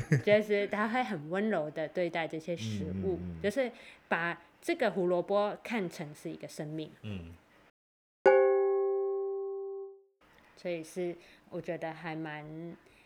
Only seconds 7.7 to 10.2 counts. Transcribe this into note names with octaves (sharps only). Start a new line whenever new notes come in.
G4 C5 G#5